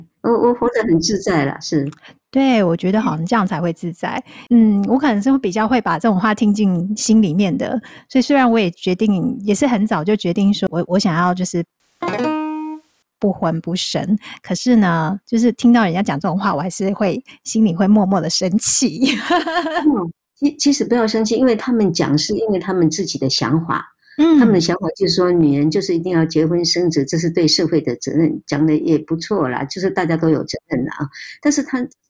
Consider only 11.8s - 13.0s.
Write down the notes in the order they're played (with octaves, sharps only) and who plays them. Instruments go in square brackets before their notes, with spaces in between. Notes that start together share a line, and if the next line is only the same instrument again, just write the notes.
[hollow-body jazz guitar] F4
F#3
G#3
B3
D#4